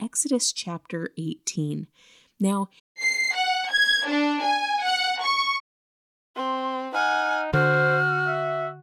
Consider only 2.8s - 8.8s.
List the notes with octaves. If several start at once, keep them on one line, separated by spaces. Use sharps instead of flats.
C7
F#5
G#6
D4
G#5
F#5
C#6
C4 C6
D#4 F#5 G#5 F6
D3 F#4 C5 F6
E5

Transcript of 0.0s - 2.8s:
Exodus chapter 18. Now,